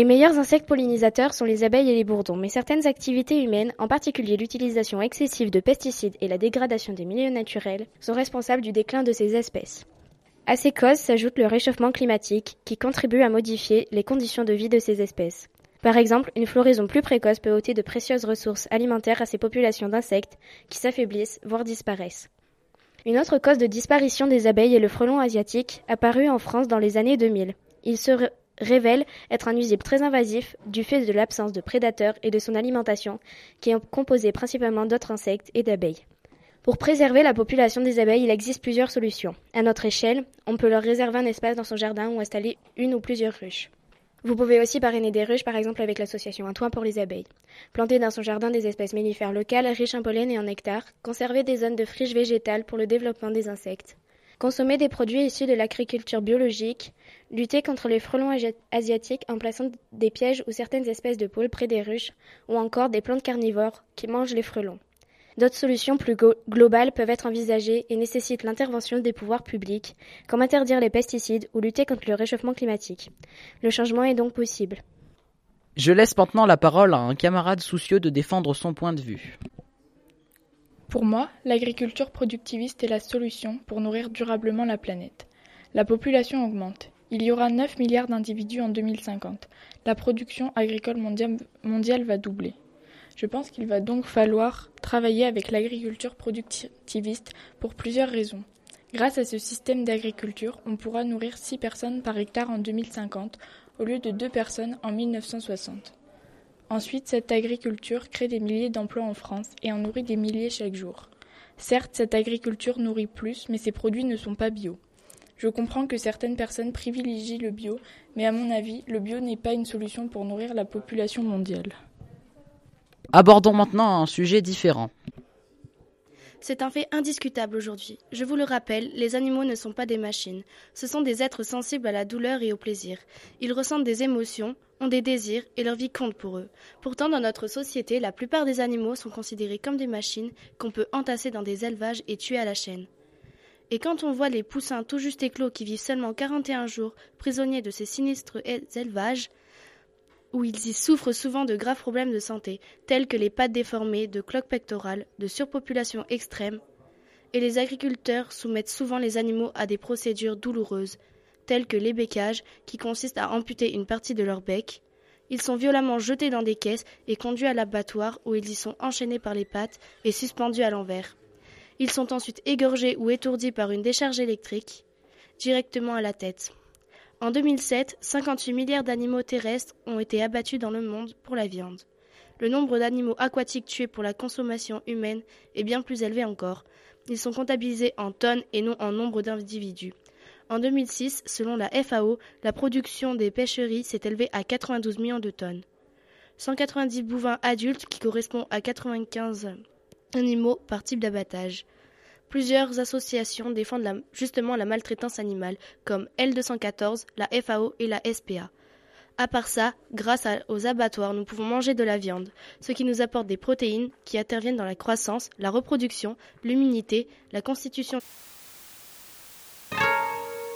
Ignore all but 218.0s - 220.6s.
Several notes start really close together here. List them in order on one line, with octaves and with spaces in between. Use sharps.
D#5 C6 A5 C#5 A#4